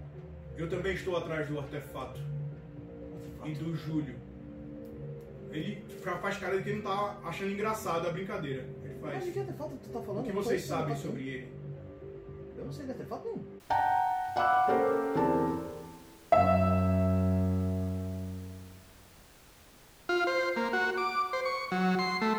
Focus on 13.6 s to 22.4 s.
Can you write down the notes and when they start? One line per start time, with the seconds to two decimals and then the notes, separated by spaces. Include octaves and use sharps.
13.70 F#5 G5 A5 A#5
14.36 F5 F#5 B5 D6 E6 F#6
14.67 A#3 C#4 G4 A4 A#4 C5
15.15 E2 C4 A#4 D5 A5
16.32 F#2 E5
20.09 F4
20.27 C5
20.56 A#3
20.73 F#4
20.98 D6
21.33 C5
21.45 C#6
21.72 F#3
21.99 C6
22.22 A3